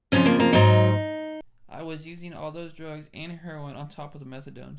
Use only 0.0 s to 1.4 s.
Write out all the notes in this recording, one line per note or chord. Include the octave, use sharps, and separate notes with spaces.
F2 C#3 F3 C#4
A#3
A#3
G#2 F#3 D#4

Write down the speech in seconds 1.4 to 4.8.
I was using all those drugs and heroin on top of the methadone.